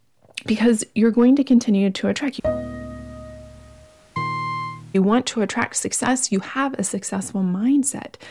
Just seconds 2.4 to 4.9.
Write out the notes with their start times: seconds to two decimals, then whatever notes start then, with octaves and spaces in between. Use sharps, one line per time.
2.44 C#2 A2 B3 D#5
4.16 A#2 D#3 C6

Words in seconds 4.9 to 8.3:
You want to attract success. You have a successful mindset.